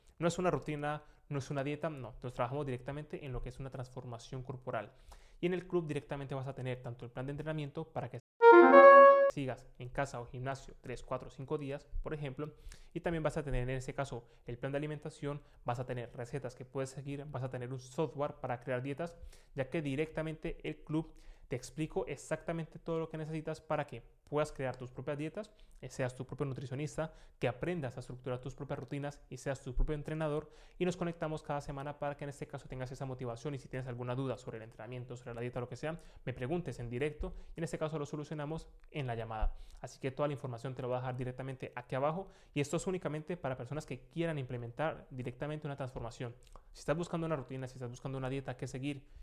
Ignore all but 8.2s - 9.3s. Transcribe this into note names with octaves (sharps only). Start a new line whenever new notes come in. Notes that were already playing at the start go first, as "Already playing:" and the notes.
A#4
F4
C4
C#5
C#5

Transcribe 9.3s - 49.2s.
sigas en casa o gimnasio 3, 4, 5 días, por ejemplo, y también vas a tener en ese caso el plan de alimentación, vas a tener recetas que puedes seguir, vas a tener un software para crear dietas, ya que directamente el club te explico exactamente todo lo que necesitas para que puedas crear tus propias dietas, eh, seas tu propio nutricionista, que aprendas a estructurar tus propias rutinas y seas tu propio entrenador y nos conectamos cada semana para que en este caso tengas esa motivación y si tienes alguna duda sobre el entrenamiento, sobre la dieta, lo que sea, me preguntes en directo y en este caso lo solucionamos en la llamada. Así que toda la información te lo voy a dejar directamente aquí abajo y esto es únicamente para personas que quieran implementar directamente una transformación. Si estás buscando una rutina, si estás buscando una dieta que seguir